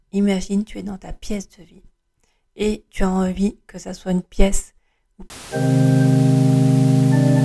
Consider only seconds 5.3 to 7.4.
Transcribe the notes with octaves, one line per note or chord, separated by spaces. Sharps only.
C3 D#3 G#3 C4 C5
D4 D5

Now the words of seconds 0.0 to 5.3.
imagine tu es dans ta pièce de vie et tu as envie que ça soit une pièce